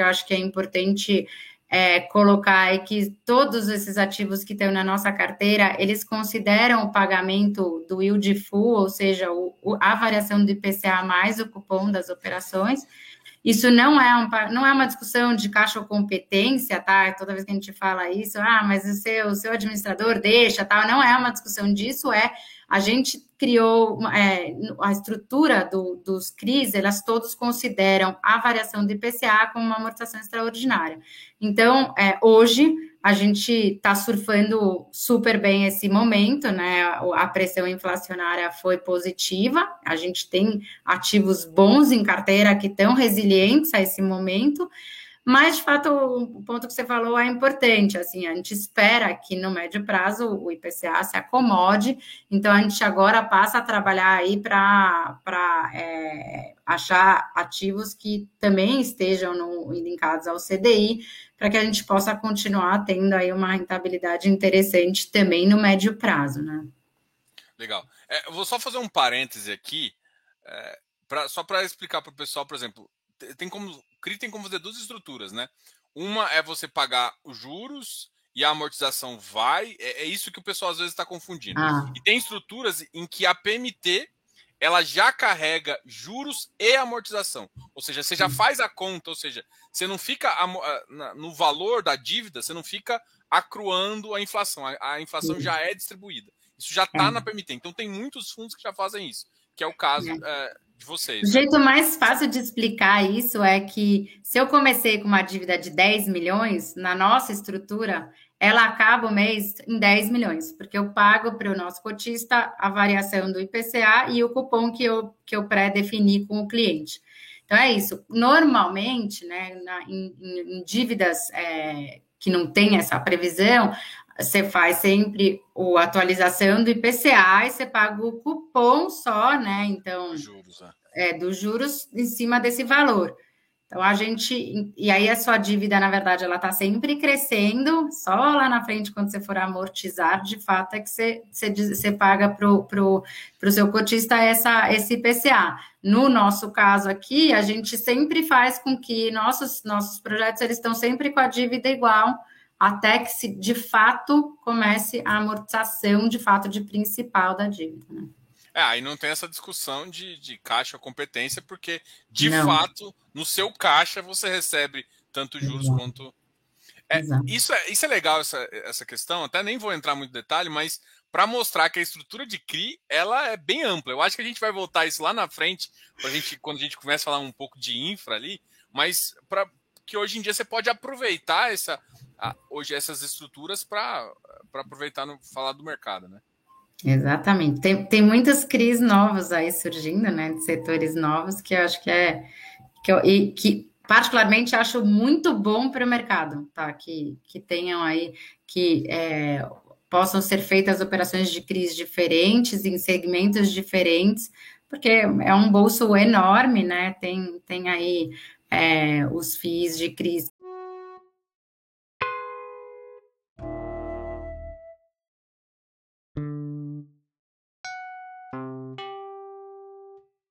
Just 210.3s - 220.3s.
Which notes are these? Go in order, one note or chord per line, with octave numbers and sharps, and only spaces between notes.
F#4
G#4 B4 C6 F#6
D#1 A#2 D#4 E5
D3
F#5
C3
G4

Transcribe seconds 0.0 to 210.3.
eu acho que é importante é, colocar é que todos esses ativos que estão na nossa carteira, eles consideram o pagamento do yield full, ou seja, o, a variação do IPCA mais o cupom das operações. Isso não é, um, não é uma discussão de caixa ou competência, tá? Toda vez que a gente fala isso, ah, mas o seu, o seu administrador deixa, tal. Não é uma discussão disso, é a gente criou é, a estrutura do, dos CRIs, elas todos consideram a variação do IPCA como uma amortização extraordinária. Então, é, hoje, a gente está surfando super bem esse momento, né? A pressão inflacionária foi positiva, a gente tem ativos bons em carteira que estão resilientes a esse momento, mas, de fato, o ponto que você falou é importante. Assim, a gente espera que no médio prazo o IPCA se acomode, então a gente agora passa a trabalhar aí para é, achar ativos que também estejam no, linkados ao CDI, para que a gente possa continuar tendo aí uma rentabilidade interessante também no médio prazo, né? Legal. É, vou só fazer um parêntese aqui, é, pra, só para explicar para o pessoal, por exemplo, tem como CRI tem como fazer duas estruturas, né? Uma é você pagar os juros e a amortização vai. É, é isso que o pessoal às vezes está confundindo. Ah. E tem estruturas em que a PMT ela já carrega juros e amortização. Ou seja, você já faz a conta, ou seja, você não fica no valor da dívida, você não fica acruando a inflação. A, inflação já é distribuída. Isso já está é. na PMT. Então tem muitos fundos que já fazem isso, que é o caso. É. De vocês. O jeito mais fácil de explicar isso é que se eu comecei com uma dívida de 10 milhões, na nossa estrutura, ela acaba o mês em 10 milhões, porque eu pago para o nosso cotista a variação do IPCA e o cupom que eu, que eu pré-defini com o cliente. Então é isso. Normalmente, né, na, em, em, dívidas é, que não tem essa previsão, você faz sempre a atualização do IPCA e você paga o cupom só, né? Então, juros, é. é, dos juros em cima desse valor. Então a gente, e aí a sua dívida, na verdade, ela está sempre crescendo, só lá na frente, quando você for amortizar, de fato é que você, você, você paga para o pro, pro seu cotista essa, esse IPCA. No nosso caso aqui, a gente sempre faz com que nossos, nossos projetos eles estão sempre com a dívida igual até que se de fato comece a amortização de fato de principal da dívida. Né? É, aí não tem essa discussão de, de caixa competência, porque de não. fato, no seu caixa você recebe tanto juros Exato. quanto. É, isso, é, isso é legal, essa, essa questão, até nem vou entrar muito em detalhe, mas para mostrar que a estrutura de CRI ela é bem ampla. Eu acho que a gente vai voltar isso lá na frente, pra gente, quando a gente começa a falar um pouco de infra ali, mas para que hoje em dia você pode aproveitar essa, hoje essas estruturas para aproveitar no falar do mercado, né? Exatamente. Tem, tem muitas crises novas aí surgindo, né? De setores novos que eu acho que é que, eu, e, que particularmente acho muito bom para o mercado, tá? Que, que tenham aí que é, possam ser feitas operações de crise diferentes em segmentos diferentes, porque é um bolso enorme, né? Tem, tem aí é, os FIIs de crise